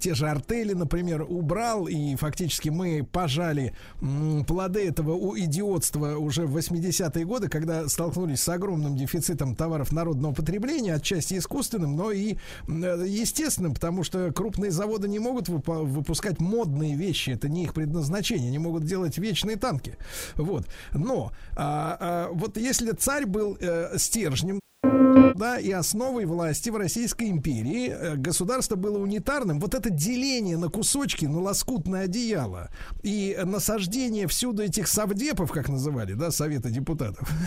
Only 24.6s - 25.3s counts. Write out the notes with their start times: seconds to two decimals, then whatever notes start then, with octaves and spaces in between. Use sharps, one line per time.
24.84 C4
25.16 C4